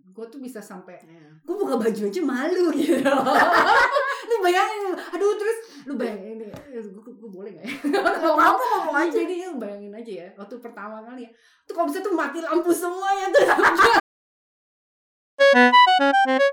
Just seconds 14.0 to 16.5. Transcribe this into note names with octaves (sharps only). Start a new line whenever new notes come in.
C#5
B3
B5
F#5
C#4
G5
C4
C#5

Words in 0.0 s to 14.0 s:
Gue tuh bisa sampai, Iya. gue buka baju aja malu gitu. lu bayangin, aduh terus lu bayangin ini, gue boleh gak ya? Ngomong apa ngomong aja Jadi lu bayangin aja ya, waktu pertama kali ya, tuh kalau bisa tuh mati lampu semuanya tuh,